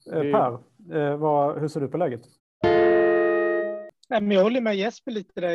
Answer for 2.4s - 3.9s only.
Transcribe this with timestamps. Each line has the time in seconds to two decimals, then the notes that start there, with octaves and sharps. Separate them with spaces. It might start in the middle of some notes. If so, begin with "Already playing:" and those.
2.64 G#3 F4 A4 D#5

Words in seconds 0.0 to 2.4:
Eh, per, eh, vad, hur ser du på läget?